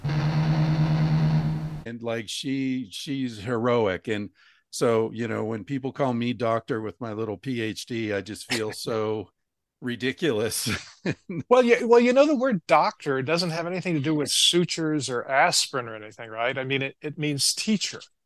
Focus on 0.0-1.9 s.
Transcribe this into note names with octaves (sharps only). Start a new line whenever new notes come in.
D2 D#3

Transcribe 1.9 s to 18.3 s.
And like she she's heroic. And so you know when people call me doctor with my little phd i just feel so ridiculous. Well yeah well you know the word doctor doesn't have anything to do with sutures or aspirin or anything right? I mean it, it means teacher.